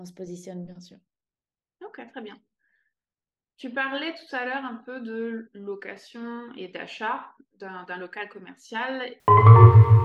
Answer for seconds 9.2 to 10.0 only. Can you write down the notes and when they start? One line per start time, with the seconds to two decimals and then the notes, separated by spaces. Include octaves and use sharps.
9.28 G#2
9.37 A2
9.47 A#2
9.56 F#2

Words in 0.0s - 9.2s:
on se positionne, bien sûr. Ok, très bien. Tu parlais tout à l'heure un peu de location et d'achat d'un local commercial.